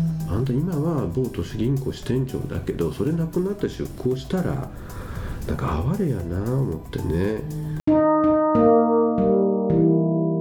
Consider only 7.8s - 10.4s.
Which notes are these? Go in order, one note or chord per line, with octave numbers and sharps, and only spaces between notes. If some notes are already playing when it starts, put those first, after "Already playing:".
D#4
D#4
A#3
G3
E3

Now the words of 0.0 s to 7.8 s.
あんた今は某都市銀行支店長だけどそれなくなって出向したらなんか哀れやな思ってね、